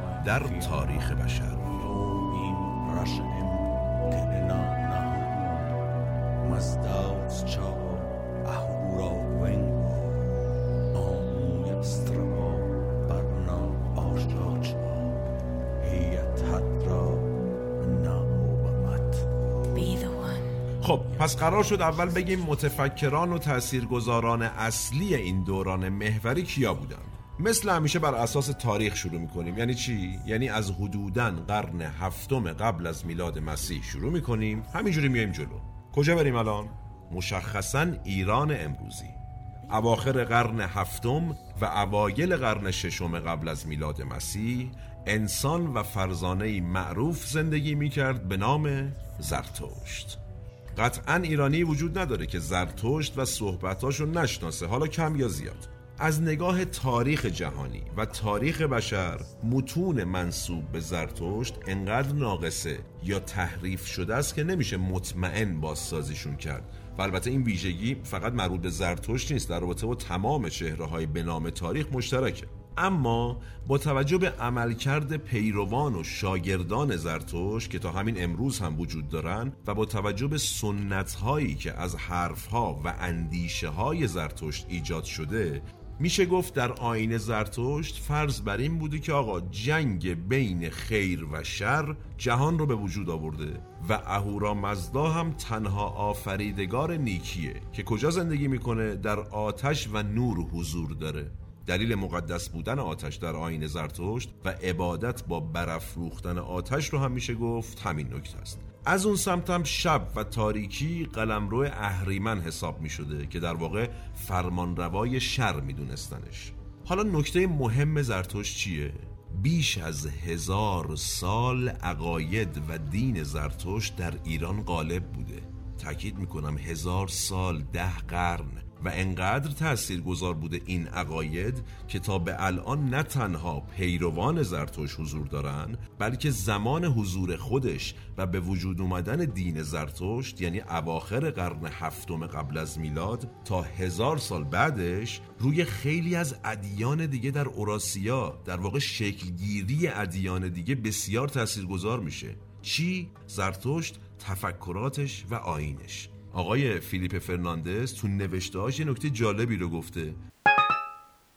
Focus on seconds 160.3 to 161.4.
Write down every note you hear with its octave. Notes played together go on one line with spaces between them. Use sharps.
G#5
D#6
E6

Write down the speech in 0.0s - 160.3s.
در تاریخ بشر. خب پس قرار شد اول بگیم متفکران و تاثیرگذاران اصلی این دوران محوری کیا بودن؟ مثل همیشه بر اساس تاریخ شروع می‌کنیم. یعنی چی؟ یعنی از حدودن قرن هفتم قبل از میلاد مسیح شروع می‌کنیم. همینجوری میایم جلو. کجا بریم الان؟ مشخصا ایران امروزی. اواخر قرن هفتم و اوایل قرن ششم قبل از میلاد مسیح انسان و فرزانه معروف زندگی می‌کرد به نام زرتشت. قطعا ایرانی وجود نداره که زرتشت و صحبتاشو نشناسه حالا کم یا زیاد. از نگاه تاریخ جهانی و تاریخ بشر متون منصوب به زرتشت انقدر ناقصه یا تحریف شده است که نمیشه مطمئن بازسازیشون کرد. و البته این ویژگی فقط مربوط به زرتشت نیست در رابطه با تمام چهره های به نام تاریخ مشترکه. اما با توجه به عملکرد پیروان و شاگردان زرتوش که تا همین امروز هم وجود دارن و با توجه به سنت هایی که از حرف ها و اندیشه های زرتشت ایجاد شده میشه گفت در آین زرتشت فرض بر این بوده که آقا جنگ بین خیر و شر جهان رو به وجود آورده و اهورا مزدا هم تنها آفریدگار نیکیه که کجا زندگی می‌کنه؟ در آتش و نور حضور داره. دلیل مقدس بودن آتش در آین زرتشت و عبادت با برافروختن آتش رو هم میشه گفت همین نکته است. از اون سمت هم شب و تاریکی قلمرو اهریمن حساب می شده که در واقع فرمانروای شر می دونستنش حالا نکته مهم زرتشت چیه؟ بیش از هزار سال عقاید و دین زرتشت در ایران غالب بوده. تاکید می‌کنم هزار سال ده قرن. و انقدر تأثیر گذار بوده این عقاید که تا به الان نه تنها پیروان زرتوش حضور دارن بلکه زمان حضور خودش و به وجود اومدن دین زرتشت یعنی اواخر قرن هفتم قبل از میلاد تا هزار سال بعدش روی خیلی از ادیان دیگه در اوراسیا در واقع شکلگیری ادیان دیگه بسیار تاثیرگذار میشه. چی؟ زرتشت تفکراتش و آینش. آقای فیلیپ فرناندز تو نوشتهاش یه نکته جالبی رو گفته.